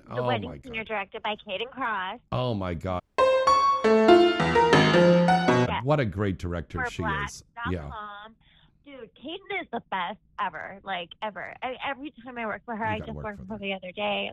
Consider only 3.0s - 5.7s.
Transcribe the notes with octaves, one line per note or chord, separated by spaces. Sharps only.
C5
C#6
A3
F4
E2
A#4
G#1
F3
F#5
B2